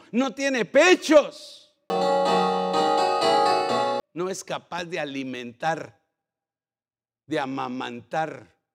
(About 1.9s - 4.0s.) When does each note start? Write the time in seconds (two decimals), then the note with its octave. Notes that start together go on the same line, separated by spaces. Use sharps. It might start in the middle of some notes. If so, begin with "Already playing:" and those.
Already playing: D#3 F#3 A3
2.01 C#4
2.25 D#3 F#3 A3 C#4 D#4
2.74 D#3 G#3 C#4 D#4
2.98 D#4 F#4
3.21 D#3 G#3 C#4 E4 G#4
3.46 F#4 A4
3.69 B2 A3 C#4